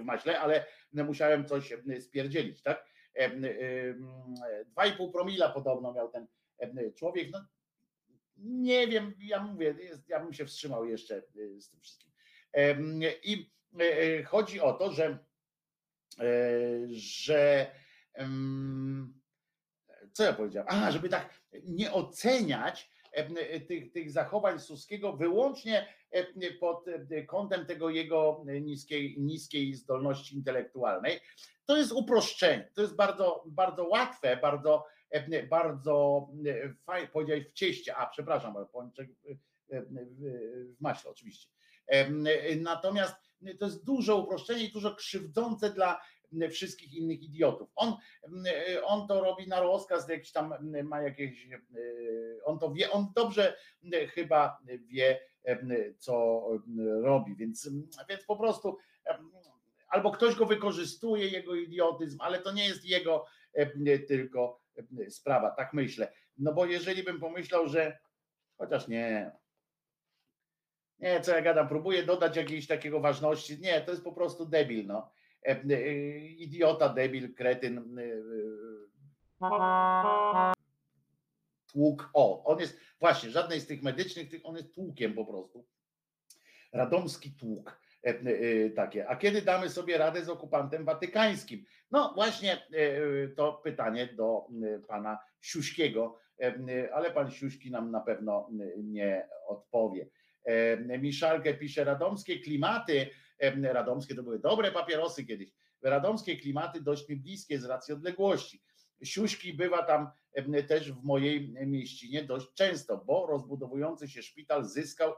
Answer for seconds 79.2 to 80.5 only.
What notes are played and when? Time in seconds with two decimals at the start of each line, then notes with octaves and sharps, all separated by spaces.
79.42 F#3
79.50 G#3
79.58 F#3
80.03 G#3
80.33 F#3